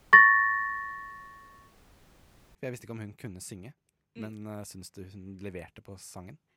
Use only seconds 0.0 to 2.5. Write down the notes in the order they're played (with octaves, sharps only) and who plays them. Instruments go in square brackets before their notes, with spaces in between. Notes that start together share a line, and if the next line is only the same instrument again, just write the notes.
[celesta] C#6 A6 A#6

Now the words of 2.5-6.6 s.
For jeg visste ikke om hun kunne synge. Mm. Men uh, syns du hun leverte på sangen?